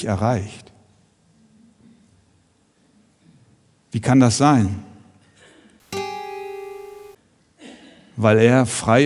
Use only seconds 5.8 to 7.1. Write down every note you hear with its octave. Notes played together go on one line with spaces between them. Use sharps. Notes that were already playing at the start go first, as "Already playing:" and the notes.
G4 G#4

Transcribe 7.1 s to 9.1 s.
Weil er frei